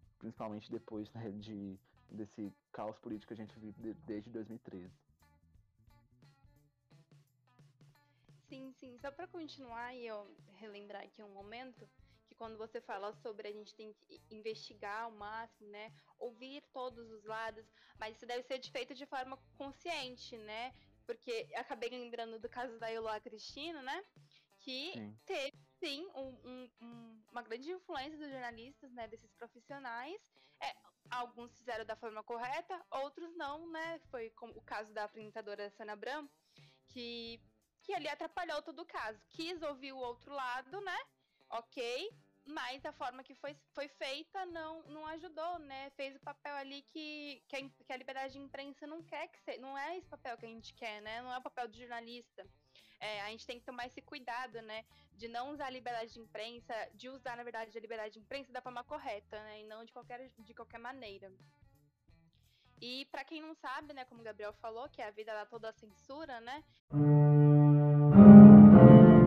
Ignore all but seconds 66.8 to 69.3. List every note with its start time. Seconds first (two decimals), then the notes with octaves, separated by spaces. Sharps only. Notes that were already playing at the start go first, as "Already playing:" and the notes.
66.93 D3
68.11 F2 G#2 D3 G3 G#3
68.71 C2 B2 D3 F3 A3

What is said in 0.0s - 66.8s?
principalmente depois né, de desse caos político que a gente vive desde 2013. Sim, sim. Só para continuar e eu relembrar aqui um momento, que quando você fala sobre a gente tem que investigar ao máximo, né? Ouvir todos os lados, mas isso deve ser feito de forma consciente, né? Porque acabei lembrando do caso da Eloá Cristina, né? Que sim. teve sim um, um, uma grande influência dos jornalistas, né, desses profissionais. É, alguns fizeram da forma correta, outros não, né? Foi como o caso da apresentadora Sana Bram, que, que ali atrapalhou todo o caso. Quis ouvir o outro lado, né? Ok, mas a forma que foi, foi feita não, não ajudou, né? Fez o papel ali que, que, a, que a liberdade de imprensa não quer que seja. Não é esse papel que a gente quer, né? Não é o papel do jornalista. É, a gente tem que tomar esse cuidado, né? De não usar a liberdade de imprensa, de usar, na verdade, a liberdade de imprensa da forma correta, né? E não de qualquer, de qualquer maneira. E para quem não sabe, né, como o Gabriel falou, que a vida dá toda a censura, né?